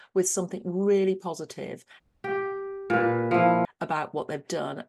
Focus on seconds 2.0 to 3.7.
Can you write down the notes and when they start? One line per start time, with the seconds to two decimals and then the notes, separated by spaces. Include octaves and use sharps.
2.24 G4
2.90 A#2 B4
3.31 F3 E4